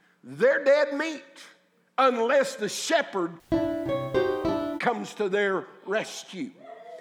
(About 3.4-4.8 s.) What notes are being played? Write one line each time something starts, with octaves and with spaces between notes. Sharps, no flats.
D4 E4
C3 C#5
D#4 F#4 G4 C5
D4 E4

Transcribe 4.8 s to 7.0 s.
comes to their rescue.